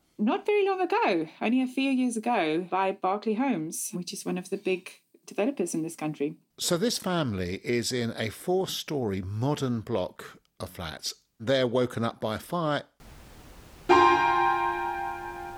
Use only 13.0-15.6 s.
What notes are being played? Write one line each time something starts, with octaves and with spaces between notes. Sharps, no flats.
F4 G5 G#5 A#5 C6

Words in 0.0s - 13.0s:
Not very long ago, only a few years ago, by Berkeley Homes, which is one of the big developers in this country. So, this family is in a four story modern block of flats. They're woken up by a fire